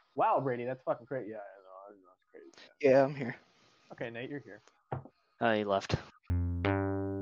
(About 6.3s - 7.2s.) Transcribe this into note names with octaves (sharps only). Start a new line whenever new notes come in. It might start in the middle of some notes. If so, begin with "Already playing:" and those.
Already playing: F2
G2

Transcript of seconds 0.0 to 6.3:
Wow, Brady, that's fucking crazy. Yeah, I know, I know, that's crazy. Yeah. yeah, I'm here. Okay, Nate, you're here. Oh, he left.